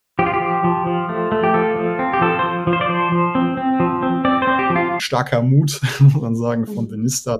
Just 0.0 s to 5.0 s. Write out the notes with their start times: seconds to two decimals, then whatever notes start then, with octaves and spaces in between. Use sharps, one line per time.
0.19 F3 G4
0.26 F4
0.34 G4
0.42 F3
0.64 F3
0.87 F3
1.09 A3
1.32 A3
1.44 G4
1.54 F3 A4
1.76 F3
1.99 C4
2.13 G4
2.21 F3 A4
2.39 C5
2.45 F3
2.67 F3
2.73 C5
2.81 D5
2.89 F3 C5
3.12 F3
3.35 C4
3.57 C4
3.80 F3
4.03 C4
4.25 C4 D5
4.42 C5
4.47 C4
4.59 G4
4.70 F3
4.76 F4